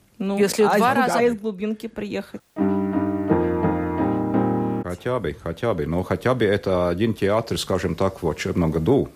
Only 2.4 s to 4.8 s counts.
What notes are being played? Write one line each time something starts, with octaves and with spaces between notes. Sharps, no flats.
G2 G3 D#4
G2 G3 D#4
F2 F3 A#3 D#4
F2 F3 A#3 D#4
A#2 G3 C4 D#4
A#2 G3 C4 D#4